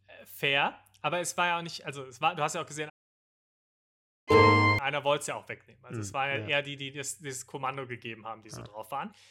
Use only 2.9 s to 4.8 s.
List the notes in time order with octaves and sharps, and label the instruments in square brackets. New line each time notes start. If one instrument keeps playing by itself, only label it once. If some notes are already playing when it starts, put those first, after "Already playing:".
[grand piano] G#2 [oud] A#3 C4 A4 [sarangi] C6